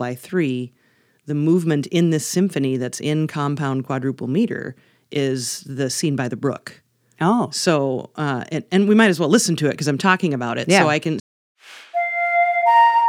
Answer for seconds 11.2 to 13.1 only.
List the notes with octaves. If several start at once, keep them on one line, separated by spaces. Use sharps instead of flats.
F5
A#5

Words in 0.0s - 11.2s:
by three. The movement in this symphony that's in compound quadruple meter is the scene by the brook. Oh, So, uh, and, and we might as well listen to it because I'm talking about it. Yeah. So I can.